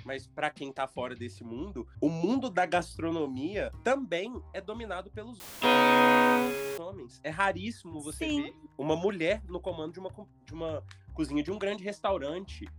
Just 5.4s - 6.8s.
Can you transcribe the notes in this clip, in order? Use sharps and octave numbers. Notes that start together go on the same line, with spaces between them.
B3 D#4 G#4 C#5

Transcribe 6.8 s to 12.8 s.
homens. É raríssimo você Sim. ver uma mulher no comando de uma, de uma cozinha de um grande restaurante.